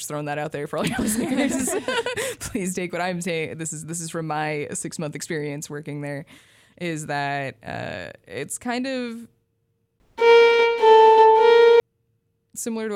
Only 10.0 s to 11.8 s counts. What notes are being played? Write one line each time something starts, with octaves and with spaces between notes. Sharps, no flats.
A#4
A4
A#4